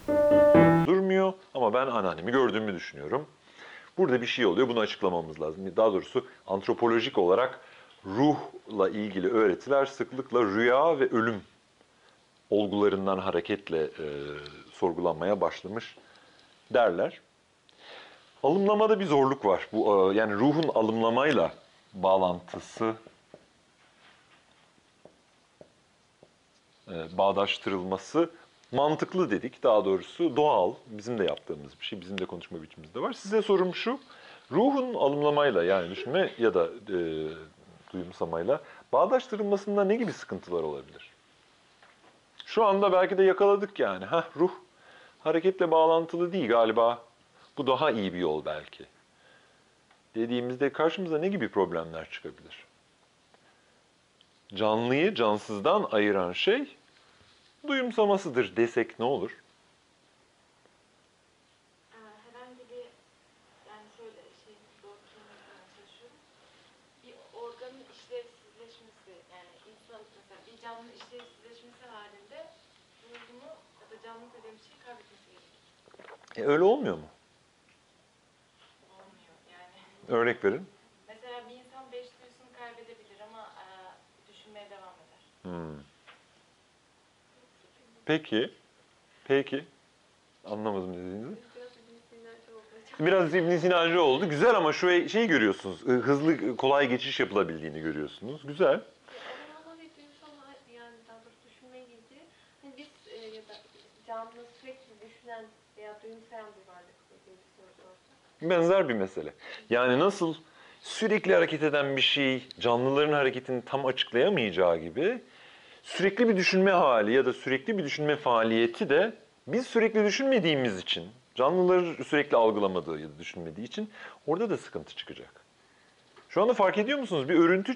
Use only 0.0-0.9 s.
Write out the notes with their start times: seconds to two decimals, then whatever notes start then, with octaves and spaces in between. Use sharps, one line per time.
0.08 D4
0.31 D4
0.54 E3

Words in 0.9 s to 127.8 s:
durmuyor ama ben anneannemi gördüğümü düşünüyorum. Burada bir şey oluyor, bunu açıklamamız lazım. Daha doğrusu antropolojik olarak ruhla ilgili öğretiler sıklıkla rüya ve ölüm olgularından hareketle e, sorgulanmaya başlamış derler. Alımlamada bir zorluk var. Bu e, yani ruhun alımlamayla bağlantısı e, bağdaştırılması mantıklı dedik. Daha doğrusu doğal, bizim de yaptığımız bir şey, bizim de konuşma biçimimizde var. Size sorum şu, ruhun alımlamayla yani düşünme ya da e, duyumsamayla bağdaştırılmasında ne gibi sıkıntılar olabilir? Şu anda belki de yakaladık yani. Ha ruh hareketle bağlantılı değil galiba. Bu daha iyi bir yol belki. Dediğimizde karşımıza ne gibi problemler çıkabilir? Canlıyı cansızdan ayıran şey duyumsamasıdır desek ne olur? Ee, şey. E, öyle olmuyor mu? Olmuyor yani. Örnek verin. Mesela bir insan beş duyusunu kaybedebilir ama e, düşünmeye devam eder. Hmm. Peki. Peki. Anlamadım dediğinizi. Biraz ibn Sina'cı oldu. Güzel ama şu şeyi görüyorsunuz. Hızlı, kolay geçiş yapılabildiğini görüyorsunuz. Güzel. Hani da canlı sürekli düşünen veya duyumsayan bir varlık. Benzer bir mesele. Yani nasıl sürekli hareket eden bir şey canlıların hareketini tam açıklayamayacağı gibi sürekli bir düşünme hali ya da sürekli bir düşünme faaliyeti de biz sürekli düşünmediğimiz için, canlıları sürekli algılamadığı ya da düşünmediği için orada da sıkıntı çıkacak. Şu anda fark ediyor musunuz? Bir örüntü